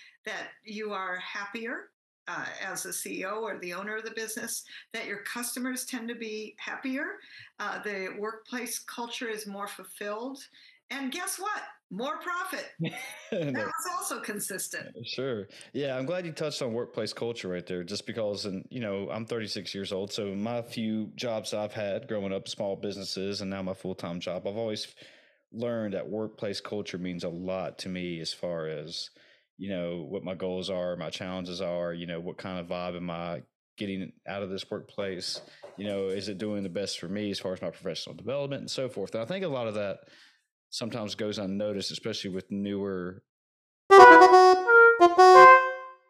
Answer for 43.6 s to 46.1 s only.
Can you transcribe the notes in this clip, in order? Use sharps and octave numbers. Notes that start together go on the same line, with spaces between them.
G4
F#4 B4
E4
F#4
F#4
A#4
F4
F#4
C5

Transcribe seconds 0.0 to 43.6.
that you are happier uh, as a CEO or the owner of the business, that your customers tend to be happier, uh, the workplace culture is more fulfilled, and guess what? More profit. That was also consistent. Sure. Yeah, I'm glad you touched on workplace culture right there, just because, and you know, I'm 36 years old, so my few jobs I've had growing up, small businesses, and now my full time job, I've always learned that workplace culture means a lot to me as far as you know what my goals are, my challenges are, you know, what kind of vibe am I getting out of this workplace? You know, is it doing the best for me as far as my professional development and so forth? And I think a lot of that sometimes goes unnoticed, especially with newer